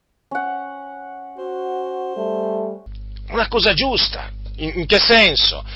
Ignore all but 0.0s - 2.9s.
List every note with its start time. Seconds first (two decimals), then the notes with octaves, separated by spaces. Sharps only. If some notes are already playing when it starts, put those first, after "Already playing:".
0.31 C#4 F#5
1.38 F#4 C5
2.17 G3 A3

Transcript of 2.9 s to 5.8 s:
un'accusa giusta. In, in, che senso?